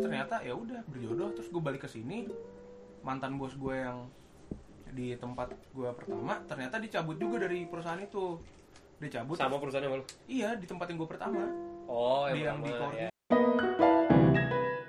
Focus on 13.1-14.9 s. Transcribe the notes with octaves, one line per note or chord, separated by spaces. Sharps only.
A#3 B3 B4 D#5
F#4 F#6
E4 B4 D5 F5 A5
D2 C3 E3 G3 D4
G#6 A#6 E7
B4